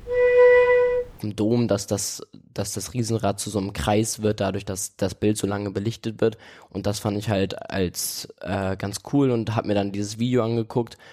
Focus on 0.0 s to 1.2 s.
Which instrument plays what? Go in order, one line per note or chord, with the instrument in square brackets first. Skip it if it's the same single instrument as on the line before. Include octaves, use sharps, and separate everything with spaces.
[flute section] B4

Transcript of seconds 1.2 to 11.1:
dem Dom, dass das, dass das Riesenrad zu so einem Kreis wird, dadurch, dass das Bild so lange belichtet wird. Und das fand ich halt als äh, ganz cool und habe mir dann dieses Video angeguckt,